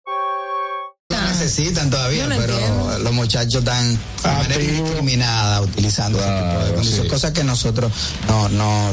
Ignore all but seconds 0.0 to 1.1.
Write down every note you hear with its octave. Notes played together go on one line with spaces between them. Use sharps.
G4 C5 C#5 G5 C#6